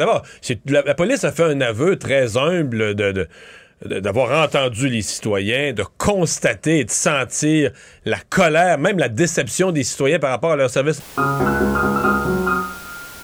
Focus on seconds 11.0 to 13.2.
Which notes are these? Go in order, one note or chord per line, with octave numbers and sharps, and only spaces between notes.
C#3 D#6 F6
C#2
E6 F#6
C#2
D#6 F6
C#2
E6
C#2 D#6 F6
F#3
D#6 F6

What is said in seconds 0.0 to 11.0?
D'abord, la, police a fait un aveu très humble de, d'avoir entendu les citoyens, de constater et de sentir la colère, même la déception des citoyens par rapport à leur service.